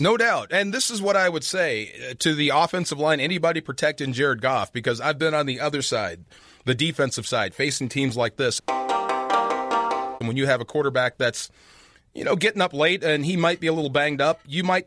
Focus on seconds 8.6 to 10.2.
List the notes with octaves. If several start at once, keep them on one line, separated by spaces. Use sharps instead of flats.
C3
G3 A#3
C3
G3 A#3
C3
G3 A#3
C3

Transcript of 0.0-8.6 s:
No doubt. And this is what I would say uh, to the offensive line, anybody protecting Jared Goff, because I've been on the other side, the defensive side, facing teams like this.